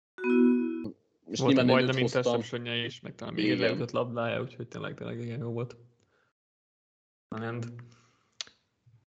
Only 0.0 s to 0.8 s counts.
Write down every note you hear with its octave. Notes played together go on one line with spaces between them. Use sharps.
F#4
B3
E4